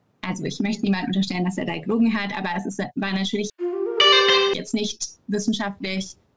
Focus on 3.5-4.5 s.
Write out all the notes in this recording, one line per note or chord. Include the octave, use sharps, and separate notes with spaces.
F4
G4
A#4
G4 D5
C5
C5